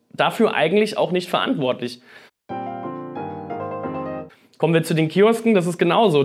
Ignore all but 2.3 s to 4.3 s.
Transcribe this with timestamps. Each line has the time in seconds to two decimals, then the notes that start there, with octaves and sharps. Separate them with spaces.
2.49 A#2 G3 C4 G5
2.66 F5
2.83 D3 F3 C4 C6
3.15 G2 D#3 A#3 G#5
3.49 G#2 D#3 A#3 F5
3.60 C5
3.71 C5
3.83 F2 D#3 G#3 C4 C5
3.94 C5
4.06 D#5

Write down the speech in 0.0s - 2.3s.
dafür eigentlich auch nicht verantwortlich.